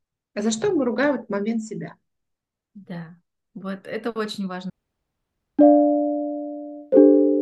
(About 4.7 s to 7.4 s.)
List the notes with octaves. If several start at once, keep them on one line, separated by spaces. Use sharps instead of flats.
D4 D5 F5
D4 G4 A4 C5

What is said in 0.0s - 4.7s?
а за что мы ругаем в этот момент себя? Да, вот это очень важно.